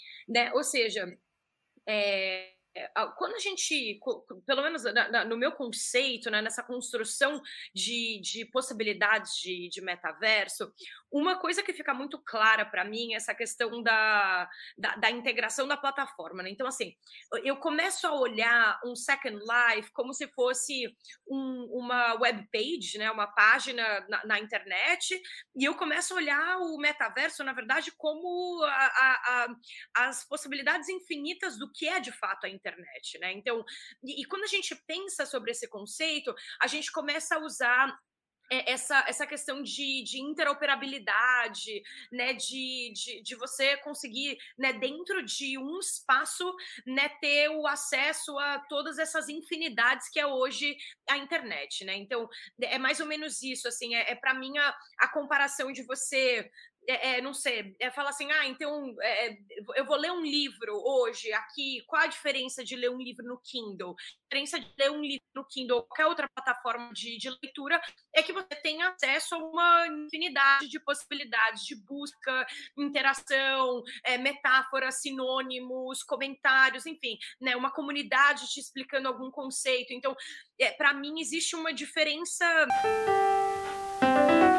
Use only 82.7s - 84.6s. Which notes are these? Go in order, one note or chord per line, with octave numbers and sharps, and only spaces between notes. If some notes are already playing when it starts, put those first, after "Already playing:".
Already playing: G5
A4
G4
C4
D4
E4
F#4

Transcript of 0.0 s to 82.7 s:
Né? Ou seja, é, é, quando a gente, pelo menos no meu conceito, né, nessa construção de, de possibilidades de, de, metaverso, uma coisa que fica muito clara para mim é essa questão da, da, da integração da plataforma. Né? Então, assim, eu começo a olhar um Second Life como se fosse um, uma web page, né, uma página na, na, internet, e eu começo a olhar o metaverso, na verdade, como a, a, a, as possibilidades infinitas do que é de fato a internet né? Então, e, e quando a gente pensa sobre esse conceito, a gente começa a usar essa, essa questão de, de interoperabilidade, né, de, de, de, você conseguir, né, dentro de um espaço, né, ter o acesso a todas essas infinidades que é hoje a internet, né, então é mais ou menos isso, assim, é, é para mim a, a comparação de você é, é, não sei, é falar assim, ah, então é, é, eu vou ler um livro hoje aqui, qual a diferença de ler um livro no Kindle? A diferença de ler um livro no Kindle ou qualquer outra plataforma de, de leitura é que você tem acesso a uma infinidade de possibilidades de busca, interação, é, metáforas, sinônimos, comentários, enfim, né, uma comunidade te explicando algum conceito. Então, é, para mim existe uma diferença,